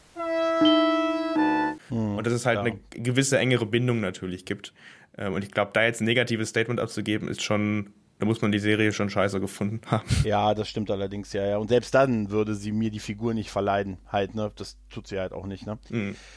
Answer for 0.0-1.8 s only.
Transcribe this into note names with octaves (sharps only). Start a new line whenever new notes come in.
E4 E5
D#4 G7
D2 D#4 B4 A5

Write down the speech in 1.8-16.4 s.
Mhm, und dass es halt klar. eine gewisse engere Bindung natürlich gibt. Ähm, und ich glaube, da jetzt ein negatives Statement abzugeben, ist schon da muss man die Serie schon scheiße gefunden haben. Ja, das stimmt allerdings, ja, ja. Und selbst dann würde sie mir die Figur nicht verleiden, halt, ne? Das tut sie halt auch nicht, ne? Mhm.